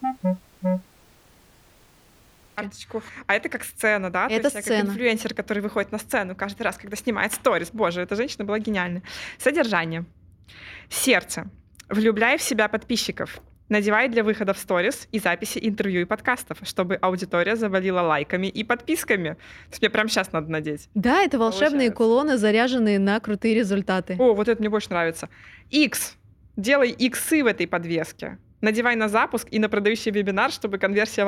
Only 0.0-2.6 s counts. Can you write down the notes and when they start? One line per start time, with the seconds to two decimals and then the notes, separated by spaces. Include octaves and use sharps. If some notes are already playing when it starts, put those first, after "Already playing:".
0.03 C4
0.24 F#3
0.64 F#3